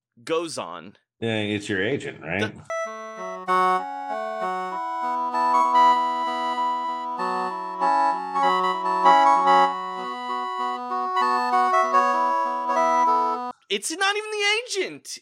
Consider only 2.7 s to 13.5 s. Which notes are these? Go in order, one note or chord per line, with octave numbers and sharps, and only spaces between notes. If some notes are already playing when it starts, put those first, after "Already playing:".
Already playing: E5
A3
F#3
F#3 F#5
C#4
A3
F#3
E4
B3
E4 A5
C#6
B3
B5
E4
B3
E4
B3
F#3 A5
E4
C#4 A5
F#3
C#6
F#3 B5
B5
E4
A5
C#4 B5
C#6
F#3
B5
F#4
B3
F#4
B3
F#4
B5
B3 A5
F#4 F#5
E5
B3
C#5
E4
B3
C#5
E4 E5
B3 A4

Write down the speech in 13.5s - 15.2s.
It's not even the agent.